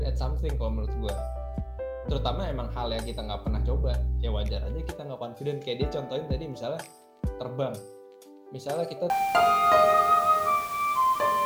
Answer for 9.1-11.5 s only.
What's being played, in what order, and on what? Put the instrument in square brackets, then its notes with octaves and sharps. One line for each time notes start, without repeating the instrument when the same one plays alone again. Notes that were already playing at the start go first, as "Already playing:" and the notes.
Already playing: [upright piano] G5
[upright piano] F5 [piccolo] D#6
[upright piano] D#5
[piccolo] D#6
D6
D6
C6
D6
[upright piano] D5 [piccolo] C6